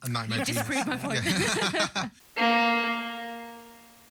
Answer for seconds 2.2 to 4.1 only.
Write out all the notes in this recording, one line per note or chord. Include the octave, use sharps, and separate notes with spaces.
A#3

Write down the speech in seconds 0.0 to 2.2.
A nightmare. Disprove my point. Yeah.